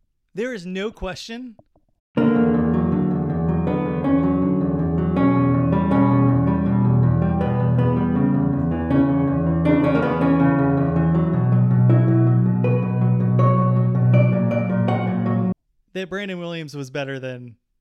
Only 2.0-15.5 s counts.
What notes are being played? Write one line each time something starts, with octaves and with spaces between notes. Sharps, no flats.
D3 A#3
E2
E2
F#3
D3
E2
E2
F#3
D3 B3
E2
E2 C#4
F#3
D3
E2
E2
F#3
B2 C#4
E2
E2
G3
B2 C#4
E2
E2
G3
B2
E2
E2
G3
B2 B3
E2
E2 B3
G3
C#3
E2
E2
E3
C#3 C#4
E2
E2
E3
C#3 D4
E2 C#4
A#3
E2 B3
E3 C#4
C#3
E2
E2
E3
F#3
B2
F#3
B2
F#3 E4
B2
F#3
B2
F#3 B4
B2
F#3
B2
F#3 C#5
B2
F#3
B2
F#3 D5
A#2
F#3 D5
A#2
F#3 F#5
A#2
F#3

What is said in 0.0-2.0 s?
there is no question